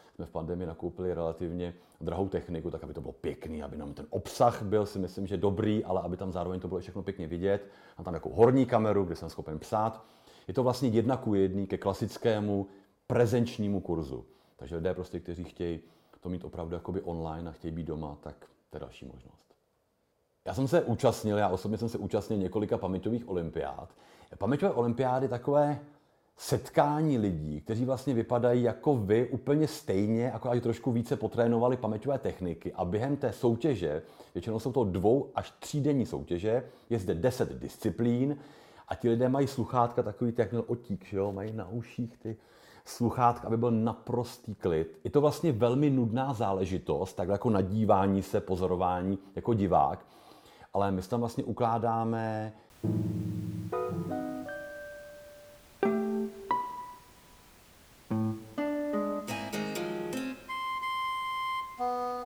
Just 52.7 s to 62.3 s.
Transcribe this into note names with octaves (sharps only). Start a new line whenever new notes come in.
F#2 A2 E3 F3 G3 D#4
F#4 A4 B4 F5 D#6
G2 C#3 E3 F3
C4 D#4 D#5 F#5
D5 G6
A3 G4
B5
A2
D4
G#3
G#2 A#3 C4 E4 G#5
D#3 G#3 A#3 C4 D#4
D#3 F3 F#3 G#3
C4 C#4
C6
C6
B3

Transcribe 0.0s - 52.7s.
jsme v pandemii nakoupili relativně drahou techniku, tak aby to bylo pěkný, aby nám ten obsah byl si myslím, že dobrý, ale aby tam zároveň to bylo všechno pěkně vidět. Mám tam jako horní kameru, kde jsem schopen psát. Je to vlastně jedna ku jedný ke klasickému prezenčnímu kurzu. Takže lidé prostě, kteří chtějí to mít opravdu jakoby online a chtějí být doma, tak to je další možnost. Já jsem se účastnil, já osobně jsem se účastnil několika paměťových olympiád. Paměťové olympiády takové setkání lidí, kteří vlastně vypadají jako vy úplně stejně, akorát trošku více potrénovali paměťové techniky a během té soutěže, většinou jsou to dvou až třídenní soutěže, je zde deset disciplín a ti lidé mají sluchátka takový, jak měl otík, že jo? mají na uších ty sluchátka, aby byl naprostý klid. Je to vlastně velmi nudná záležitost, tak jako nadívání se, pozorování jako divák, ale my tam vlastně ukládáme